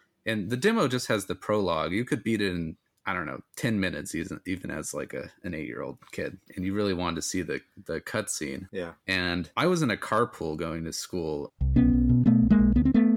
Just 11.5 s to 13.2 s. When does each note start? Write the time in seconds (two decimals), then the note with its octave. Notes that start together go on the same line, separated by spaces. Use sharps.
11.61 C2
11.76 B1 B3 C#4
11.93 B1
12.09 B2
12.26 B2 A3 B3
12.43 B1
12.50 G#3 A#3
12.59 B1
12.76 D2 B3
12.85 C4
12.94 A3 B3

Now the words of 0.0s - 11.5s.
And the demo just has the prologue. You could beat it in I don't know, 10 minutes even, even as like a, an eight year old kid. And you really wanted to see the, the cutscene. Yeah. And I was in a carpool going to school.